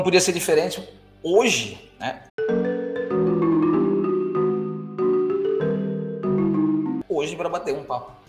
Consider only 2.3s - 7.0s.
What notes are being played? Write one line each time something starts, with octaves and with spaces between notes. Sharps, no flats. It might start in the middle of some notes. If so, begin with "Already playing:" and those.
A4
F#3 A#3 C#4 A#4
B4
B4
E3 G#3 C#4 F#4
F4
E4
D#4
F4
G3 B3 D4 G4
F#4
D#3 G#3 C4 F#4
F#3 A#3 D4 F#4
F#4
G4
A4
D#3 G3 C4 A#4
D3 G3 B3 F#4
E4
D#4
A3 C4